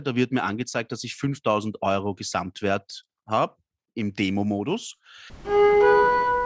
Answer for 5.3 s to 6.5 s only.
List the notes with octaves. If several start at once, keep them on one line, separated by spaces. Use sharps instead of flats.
G#4
B4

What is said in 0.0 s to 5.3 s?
Da wird mir angezeigt, dass ich 5000 Euro Gesamtwert habe im Demo-Modus.